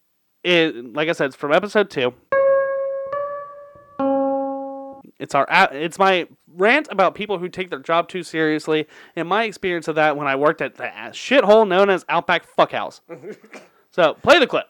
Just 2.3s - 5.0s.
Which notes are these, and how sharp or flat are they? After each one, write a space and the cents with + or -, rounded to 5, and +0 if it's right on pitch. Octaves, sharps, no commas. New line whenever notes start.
C#5 -30
D5 -40
C#4 -35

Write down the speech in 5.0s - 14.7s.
It's our, it's my rant about people who take their job too seriously, and my experience of that when I worked at the shithole known as Outback Fuckhouse. so play the clip.